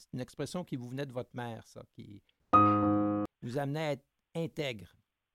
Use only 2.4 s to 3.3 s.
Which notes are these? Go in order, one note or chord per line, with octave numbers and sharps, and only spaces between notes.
G#2 D#6
G#2